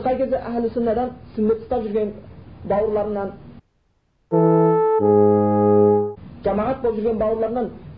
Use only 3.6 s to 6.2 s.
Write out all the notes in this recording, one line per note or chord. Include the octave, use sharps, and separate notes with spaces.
E3 A4
G#2 G#4